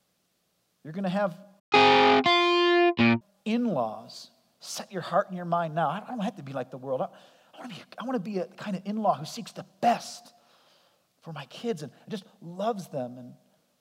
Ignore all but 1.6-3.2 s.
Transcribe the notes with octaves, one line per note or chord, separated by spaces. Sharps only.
C4 G#4
F4
A#2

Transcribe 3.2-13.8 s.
in laws, set your heart and your mind now. I don't have to be like the world. I, want to be, I want to be a kind of in law who seeks the best for my kids and just loves them and